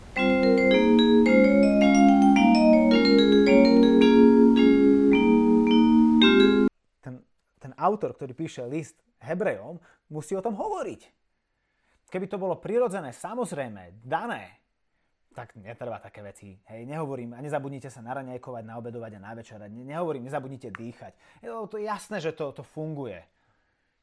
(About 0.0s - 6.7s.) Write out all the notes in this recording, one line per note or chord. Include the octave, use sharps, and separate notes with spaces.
G3 C4 F4 C5
C5
A#4
C5
A#3 D#4 G#4
G#4
G#3 C#4 F4 C5
C#5
D#5
G#3 C#4 F4 F5
F5
G5
G5
G3 A#3 D#4 F5
D#5
C#5
G#3 C#4 F4 A#4
A#4
G#4
G#4
G3 A#3 C#4 F4 C#5
A#4
A#4
G#4
A#3 C#4 F4 G#4
G#3 C#4 F4 G#4
G3 A#3 D#4
A#3 D#4
G#3 C4 F4 G4
G#4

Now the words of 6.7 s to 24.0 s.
ten, ten autor, ktorý píše list Hebrejom, musí o tom hovoriť. Keby to bolo prirodzené, samozrejme, dané, tak netreba také veci. Hej, nehovorím, a nezabudnite sa naraňajkovať, naobedovať a navečerať. Ne, nehovorím, nezabudnite dýchať. Je to jasné, že to, to funguje.